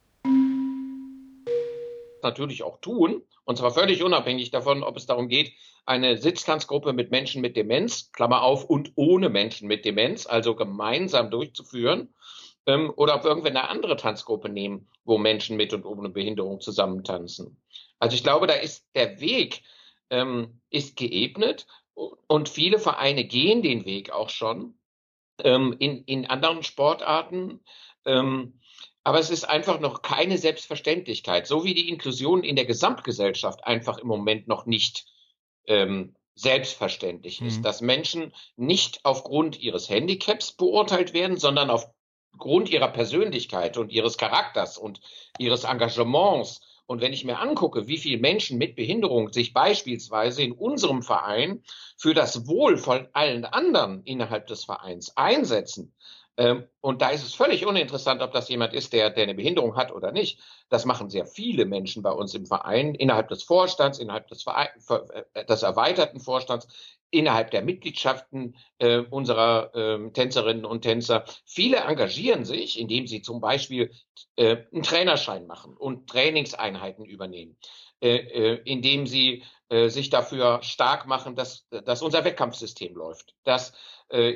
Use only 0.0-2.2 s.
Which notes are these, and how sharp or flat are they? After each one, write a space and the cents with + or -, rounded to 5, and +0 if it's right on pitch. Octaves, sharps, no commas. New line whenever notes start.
C4 +25
A#4 +40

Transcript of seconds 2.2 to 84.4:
natürlich auch tun. Und zwar völlig unabhängig davon, ob es darum geht, eine Sitztanzgruppe mit Menschen mit Demenz, Klammer auf, und ohne Menschen mit Demenz, also gemeinsam durchzuführen ähm, oder ob wir irgendwie eine andere Tanzgruppe nehmen, wo Menschen mit und ohne Behinderung zusammen tanzen. Also ich glaube, da ist der Weg ähm, ist geebnet und viele Vereine gehen den Weg auch schon ähm, in, in anderen Sportarten. Ähm, aber es ist einfach noch keine Selbstverständlichkeit, so wie die Inklusion in der Gesamtgesellschaft einfach im Moment noch nicht ähm, selbstverständlich ist, mhm. dass Menschen nicht aufgrund ihres Handicaps beurteilt werden, sondern auf Grund ihrer Persönlichkeit und ihres Charakters und ihres Engagements. Und wenn ich mir angucke, wie viele Menschen mit Behinderung sich beispielsweise in unserem Verein für das Wohl von allen anderen innerhalb des Vereins einsetzen, ähm, und da ist es völlig uninteressant, ob das jemand ist, der, der eine Behinderung hat oder nicht. Das machen sehr viele Menschen bei uns im Verein, innerhalb des Vorstands, innerhalb des, Verein, äh, des erweiterten Vorstands, innerhalb der Mitgliedschaften äh, unserer äh, Tänzerinnen und Tänzer. Viele engagieren sich, indem sie zum Beispiel äh, einen Trainerschein machen und Trainingseinheiten übernehmen, äh, äh, indem sie sich dafür stark machen, dass, dass unser Wettkampfsystem läuft, dass äh,